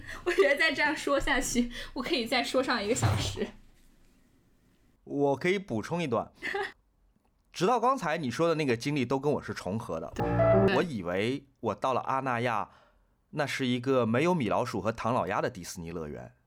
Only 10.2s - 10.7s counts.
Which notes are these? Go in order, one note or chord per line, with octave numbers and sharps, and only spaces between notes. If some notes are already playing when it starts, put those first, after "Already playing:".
Already playing: A#1
E5
G3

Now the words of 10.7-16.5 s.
我以为我到了阿那亚，那是一个没有米老鼠和唐老鸭的迪士尼乐园。